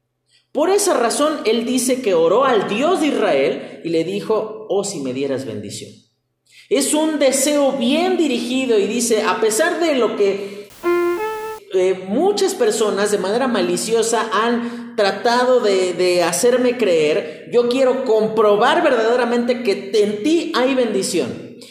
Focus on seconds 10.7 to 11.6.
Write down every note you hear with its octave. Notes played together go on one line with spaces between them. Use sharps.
F4
A4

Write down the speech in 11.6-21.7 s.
eh, muchas personas de manera maliciosa han tratado de, hacerme creer, yo quiero comprobar verdaderamente que en ti hay bendición.